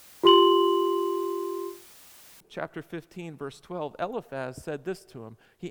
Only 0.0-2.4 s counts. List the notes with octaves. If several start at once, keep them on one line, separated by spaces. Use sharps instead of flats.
F4 G4 C6 F#7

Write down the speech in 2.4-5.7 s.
chapter 15, verse 12, Eliphaz said this to him. He